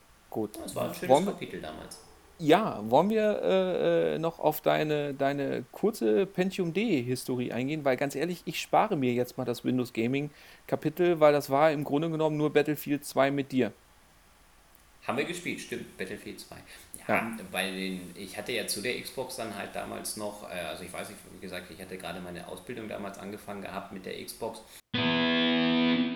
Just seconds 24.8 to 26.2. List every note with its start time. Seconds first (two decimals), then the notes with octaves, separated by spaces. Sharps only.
24.95 B3 E4